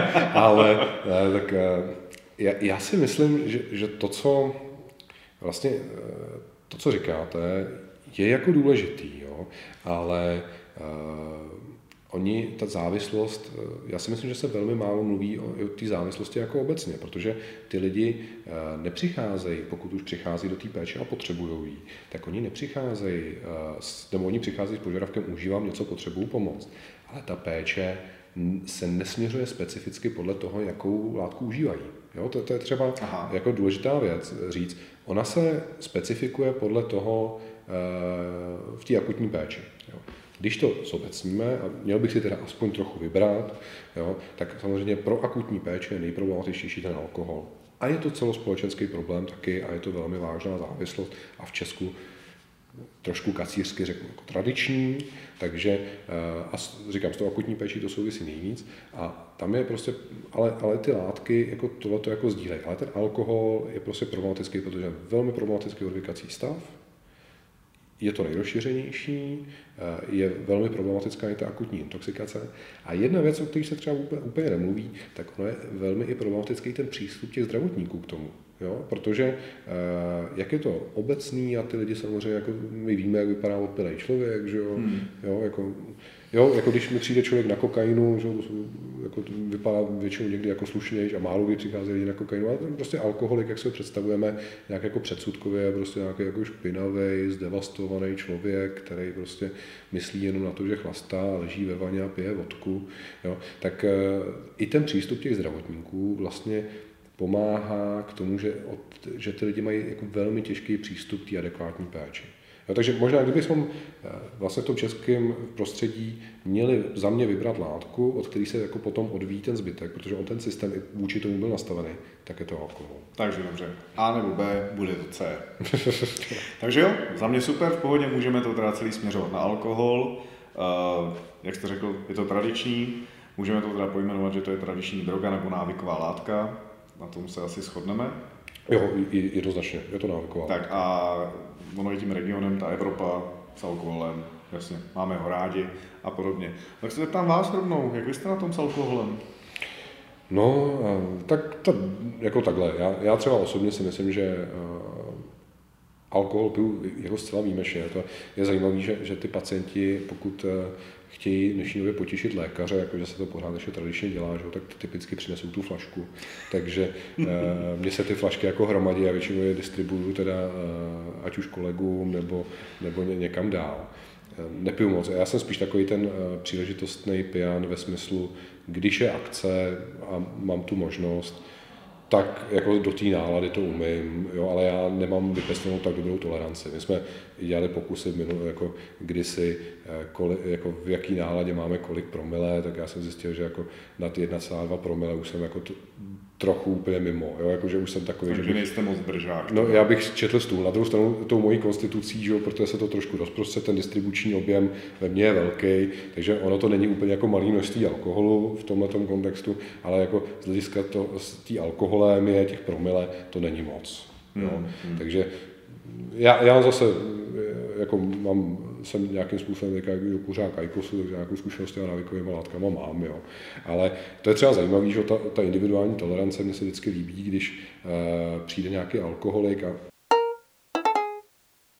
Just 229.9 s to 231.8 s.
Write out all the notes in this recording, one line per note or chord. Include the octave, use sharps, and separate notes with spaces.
A#4
E4
A4
G#4